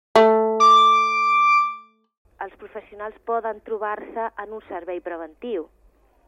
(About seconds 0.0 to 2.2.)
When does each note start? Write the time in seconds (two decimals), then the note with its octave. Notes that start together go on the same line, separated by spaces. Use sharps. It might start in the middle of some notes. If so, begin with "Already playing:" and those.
0.16 A3
0.60 D6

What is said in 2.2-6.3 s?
els professionals poden trobar-se en un servei preventiu.